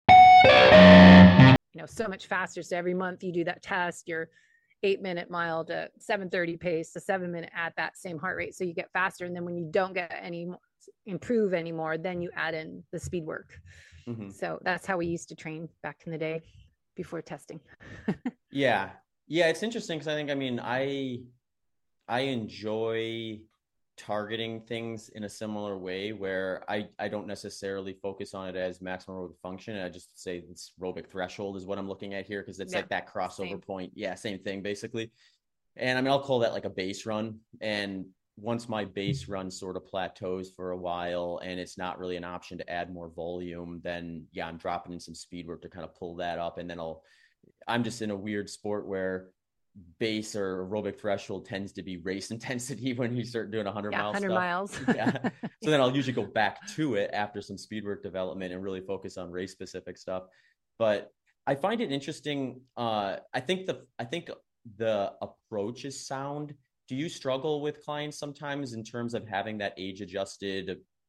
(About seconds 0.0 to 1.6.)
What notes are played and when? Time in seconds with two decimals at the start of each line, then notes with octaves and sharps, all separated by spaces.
0.09 F#5
0.45 C5 D5
0.72 F#2 D#5
1.39 C3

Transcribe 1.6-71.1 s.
you know so much faster. So every month you do that test your eight minute mile to 730 pace to seven minute at that same heart rate. So you get faster. And then when you don't get any improve anymore then you add in the speed work mm-hmm. so that's how we used to train back in the day before testing yeah yeah it's interesting because i think i mean i i enjoy targeting things in a similar way where I, I don't necessarily focus on it as maximum aerobic function. I just say it's aerobic threshold is what I'm looking at here because it's yeah, like that crossover same. point. Yeah, same thing basically. And I mean, I'll call that like a base run. And once my base run sort of plateaus for a while and it's not really an option to add more volume, then yeah, I'm dropping in some speed work to kind of pull that up. And then I'll, I'm just in a weird sport where base or aerobic threshold tends to be race intensity when you start doing 100 yeah, miles 100 stuff. miles yeah so then i'll usually go back to it after some speed work development and really focus on race specific stuff but i find it interesting uh, i think the i think the approach is sound do you struggle with clients sometimes in terms of having that age adjusted